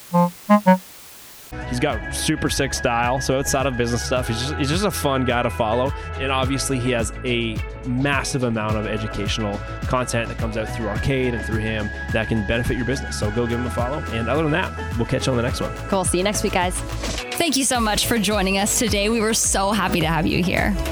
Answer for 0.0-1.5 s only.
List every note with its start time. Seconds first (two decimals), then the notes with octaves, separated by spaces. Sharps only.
0.14 F3
0.50 G#3
0.67 F#3